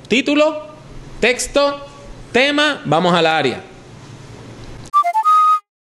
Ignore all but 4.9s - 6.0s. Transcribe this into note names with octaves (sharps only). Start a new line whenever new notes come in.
D6
F5
A5
D#6